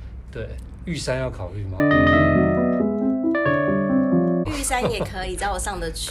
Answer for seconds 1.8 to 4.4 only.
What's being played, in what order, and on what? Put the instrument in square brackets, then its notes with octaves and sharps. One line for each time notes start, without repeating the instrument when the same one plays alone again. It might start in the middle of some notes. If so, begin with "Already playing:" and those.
Already playing: [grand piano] D3 [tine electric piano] D5 D#5
[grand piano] F1 [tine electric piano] D#5
[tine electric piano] D#5
[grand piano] D#3 [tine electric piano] E5
[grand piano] F#3
B3
G#3
C4
E4
[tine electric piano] D5
[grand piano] D3 [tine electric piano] C#5
[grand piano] G3
C4
F3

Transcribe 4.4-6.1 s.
玉山也可以，只要我上得去。